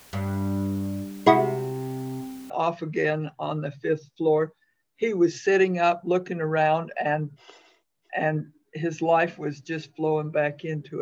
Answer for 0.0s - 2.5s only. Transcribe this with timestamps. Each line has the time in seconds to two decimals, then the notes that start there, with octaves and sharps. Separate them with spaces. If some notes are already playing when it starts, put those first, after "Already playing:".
0.13 G2
1.26 C3 G#3 E4 F#4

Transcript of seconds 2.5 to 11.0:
off again on the fifth floor, he was sitting up looking around and and his life was just flowing back into